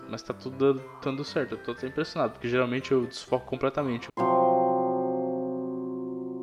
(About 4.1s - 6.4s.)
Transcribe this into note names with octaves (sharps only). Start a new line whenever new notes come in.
C3 F3 F#3 C6